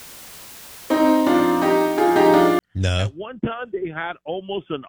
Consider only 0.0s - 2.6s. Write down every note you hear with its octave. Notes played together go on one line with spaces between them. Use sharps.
C4 D#4
D4 F4
D#4 G4
F4 G#4
D#4 G4
D4 F4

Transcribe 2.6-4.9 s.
No. At one time, they had almost an